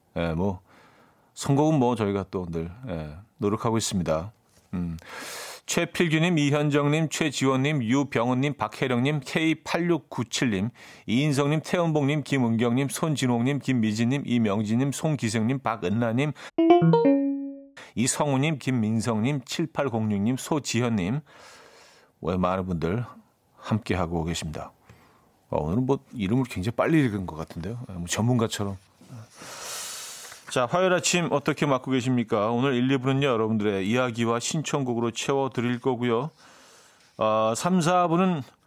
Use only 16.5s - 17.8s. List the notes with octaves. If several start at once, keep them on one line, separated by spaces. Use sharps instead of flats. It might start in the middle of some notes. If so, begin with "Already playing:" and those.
E4
F4
E3
A#4
C#4